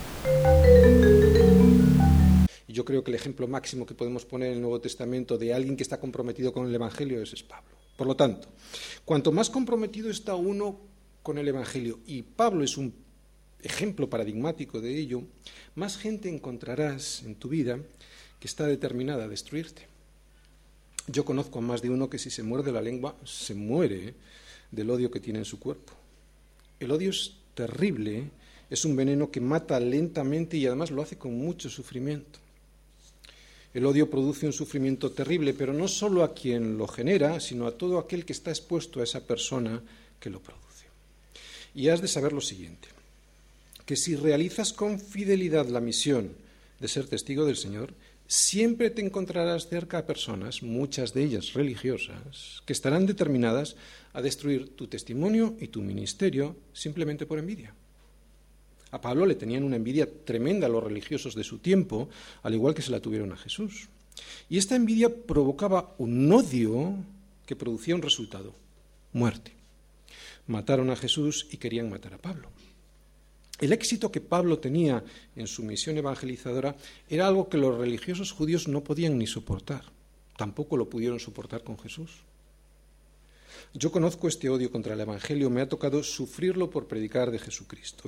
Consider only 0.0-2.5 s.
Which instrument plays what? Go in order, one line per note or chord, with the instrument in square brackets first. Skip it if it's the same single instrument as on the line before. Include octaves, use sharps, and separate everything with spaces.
[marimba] D3 C5
D#2 C5
F#3 B4
A#4
B3 A4
D3 G#4
D#2 A4
A#4
F#3
A4
B3
D3
D#2
F#3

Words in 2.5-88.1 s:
Y yo creo que el ejemplo máximo que podemos poner en el Nuevo Testamento de alguien que está comprometido con el Evangelio es Pablo. Por lo tanto, cuanto más comprometido está uno con el Evangelio, y Pablo es un ejemplo paradigmático de ello, más gente encontrarás en tu vida que está determinada a destruirte. Yo conozco a más de uno que si se muerde la lengua, se muere del odio que tiene en su cuerpo. El odio es terrible, es un veneno que mata lentamente y además lo hace con mucho sufrimiento. El odio produce un sufrimiento terrible, pero no solo a quien lo genera, sino a todo aquel que está expuesto a esa persona que lo produce. Y has de saber lo siguiente, que si realizas con fidelidad la misión de ser testigo del Señor, siempre te encontrarás cerca a personas, muchas de ellas religiosas, que estarán determinadas a destruir tu testimonio y tu ministerio simplemente por envidia. A Pablo le tenían una envidia tremenda a los religiosos de su tiempo, al igual que se la tuvieron a Jesús. Y esta envidia provocaba un odio que producía un resultado, muerte. Mataron a Jesús y querían matar a Pablo. El éxito que Pablo tenía en su misión evangelizadora era algo que los religiosos judíos no podían ni soportar. Tampoco lo pudieron soportar con Jesús. Yo conozco este odio contra el Evangelio, me ha tocado sufrirlo por predicar de Jesucristo